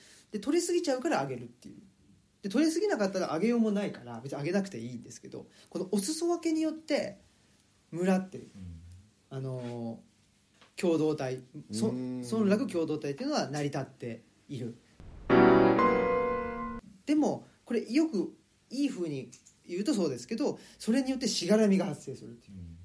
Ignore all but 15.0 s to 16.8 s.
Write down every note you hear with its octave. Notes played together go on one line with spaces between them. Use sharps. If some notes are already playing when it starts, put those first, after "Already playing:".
B2 F#3 G3 C#4 E4
A#3 B4 C6